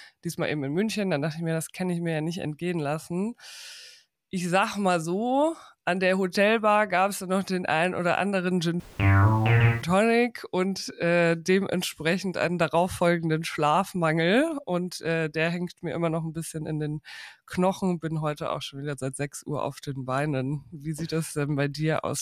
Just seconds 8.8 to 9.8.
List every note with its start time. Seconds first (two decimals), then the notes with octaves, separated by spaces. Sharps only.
8.99 G2
9.23 A2
9.46 A#2
9.60 A#2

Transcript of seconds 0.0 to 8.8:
diesmal eben in München. Dann dachte ich mir, das kann ich mir ja nicht entgehen lassen. Ich sag mal so, an der Hotelbar gab es noch den einen oder anderen Gin